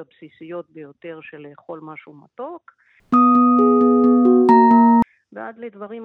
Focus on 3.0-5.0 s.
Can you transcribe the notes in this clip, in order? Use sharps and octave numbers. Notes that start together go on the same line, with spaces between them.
B3 D#6
B3
G#4
B3
B3
F#4
A#3 A#5
A#3